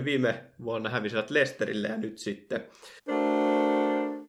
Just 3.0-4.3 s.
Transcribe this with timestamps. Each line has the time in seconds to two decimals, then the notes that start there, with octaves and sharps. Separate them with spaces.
3.08 A3 D4 F#4 A#4 C5